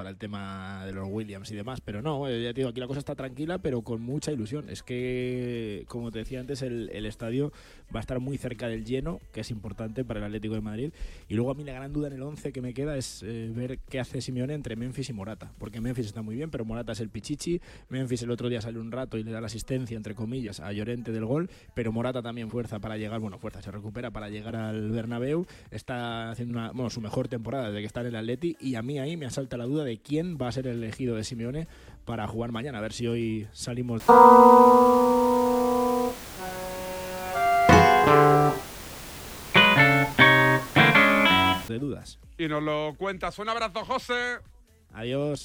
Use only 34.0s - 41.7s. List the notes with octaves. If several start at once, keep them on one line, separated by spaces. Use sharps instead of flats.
A#3 B3
F#3
G4 F5
B3 F#4 G#4 C5
D3 E4 G4
F#3 G#3 B4
C#3 D4 A4
C3 D#4 C#5
D3 E3 A3 A#3 C4
G#3 C#4 D4
F#2 E4